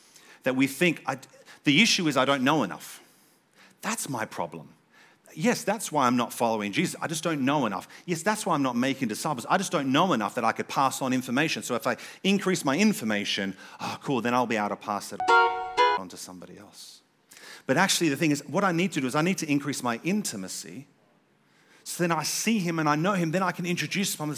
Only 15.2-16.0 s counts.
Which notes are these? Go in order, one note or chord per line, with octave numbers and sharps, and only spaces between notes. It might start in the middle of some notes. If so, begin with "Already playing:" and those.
Already playing: F#5
F#4 A#4 F5
F4 G#4 B4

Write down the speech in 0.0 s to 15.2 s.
That we think, the issue is I don't know enough. That's my problem. Yes, that's why I'm not following Jesus. I just don't know enough. Yes, that's why I'm not making disciples. I just don't know enough that I could pass on information. So if I increase my information, oh, cool, then I'll be able to pass that